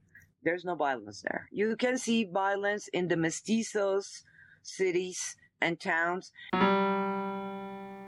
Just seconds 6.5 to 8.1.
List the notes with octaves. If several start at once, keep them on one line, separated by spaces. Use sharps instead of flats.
F#3
G3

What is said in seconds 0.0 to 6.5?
There's no violence there. You can see violence in the mestizos cities and towns.